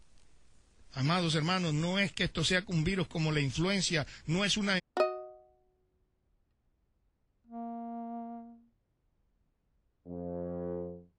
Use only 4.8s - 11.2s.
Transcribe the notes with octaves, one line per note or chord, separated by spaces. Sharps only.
F#4 D#5
A#3
F2